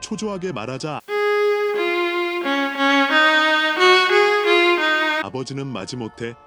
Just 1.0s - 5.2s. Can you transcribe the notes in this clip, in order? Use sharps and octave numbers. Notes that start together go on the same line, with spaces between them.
G#4
F4
C#4
C#4
D#4
F#4
G#4
F4
D#4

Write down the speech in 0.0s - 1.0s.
초조하게 말하자